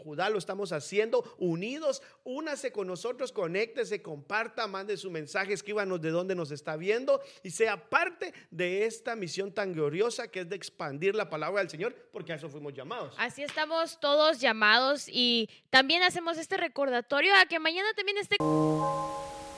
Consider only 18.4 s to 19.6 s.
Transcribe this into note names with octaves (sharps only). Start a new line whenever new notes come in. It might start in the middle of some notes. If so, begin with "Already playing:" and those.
Already playing: D#3 C#5 G#5 C6
C#5 G#5 C6